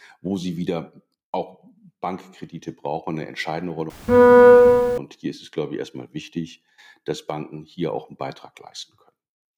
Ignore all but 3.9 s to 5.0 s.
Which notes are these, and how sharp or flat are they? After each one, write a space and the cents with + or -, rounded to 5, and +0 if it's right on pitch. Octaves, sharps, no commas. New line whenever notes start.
B3 -15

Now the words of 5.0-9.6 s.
Und hier ist es, glaube ich, erstmal wichtig, dass Banken hier auch einen Beitrag leisten können.